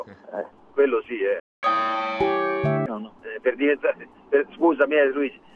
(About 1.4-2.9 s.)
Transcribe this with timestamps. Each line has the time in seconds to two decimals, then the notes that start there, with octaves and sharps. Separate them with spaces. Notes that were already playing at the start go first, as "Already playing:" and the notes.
1.64 C#5 G5 D#6
2.20 E4 G4 G#5
2.64 D3 A3 E5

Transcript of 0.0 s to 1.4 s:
Eh. Quello sì, eh.